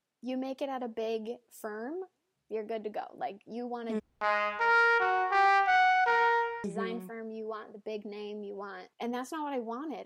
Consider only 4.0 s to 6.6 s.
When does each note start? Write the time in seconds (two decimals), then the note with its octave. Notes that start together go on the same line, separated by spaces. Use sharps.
4.21 G#3
4.60 A#4
5.00 F#4
5.31 G4
5.67 F#5
6.06 A#4